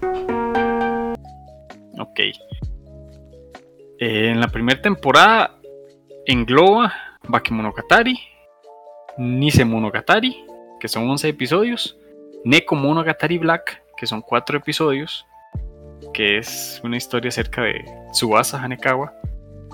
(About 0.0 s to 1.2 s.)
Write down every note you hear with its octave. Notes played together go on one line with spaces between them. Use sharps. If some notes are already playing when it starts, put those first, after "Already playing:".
F#4
A#3 A#4
A#3 G5
G5